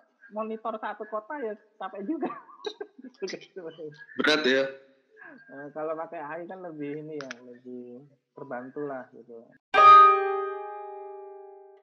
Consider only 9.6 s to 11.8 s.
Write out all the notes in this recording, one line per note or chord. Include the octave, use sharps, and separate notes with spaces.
G4 G#4 D#5